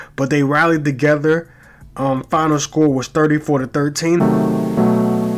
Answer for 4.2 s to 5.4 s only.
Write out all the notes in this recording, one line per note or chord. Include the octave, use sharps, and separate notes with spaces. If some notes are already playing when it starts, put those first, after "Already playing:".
Already playing: C3 D#3 F#3 A3
B2 F#3 A3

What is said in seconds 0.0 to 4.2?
but they rallied together um, final score was 34 to 13.